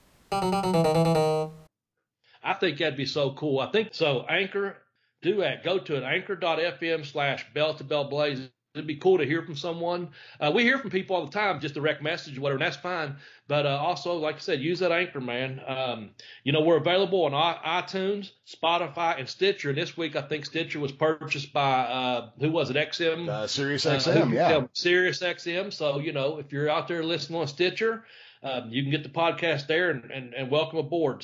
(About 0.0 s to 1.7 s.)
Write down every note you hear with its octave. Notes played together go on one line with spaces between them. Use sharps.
G3
F#3
G3
F#3
E3
D#3
E3
E3
D#3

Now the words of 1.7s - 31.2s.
I think that'd be so cool. I think so. Anchor, do that. Go to it. Anchor.fm slash bell to bell blaze It'd be cool to hear from someone. Uh, we hear from people all the time, just direct message or whatever, and that's fine. But uh, also, like I said, use that anchor, man. Um, you know, we're available on iTunes, Spotify, and Stitcher. And this week, I think Stitcher was purchased by uh, who was it? XM, uh, Sirius XM, yeah, Sirius XM. So you know, if you're out there listening on Stitcher, Um, you can get the podcast there and, and, and welcome aboard.